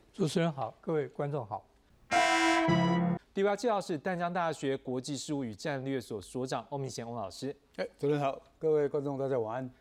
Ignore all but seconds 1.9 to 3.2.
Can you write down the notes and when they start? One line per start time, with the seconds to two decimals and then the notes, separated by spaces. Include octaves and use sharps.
2.12 A3 C4 E4 F5 F#5
2.68 C#2 F3 B5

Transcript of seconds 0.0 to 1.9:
主持人好，各位观众好。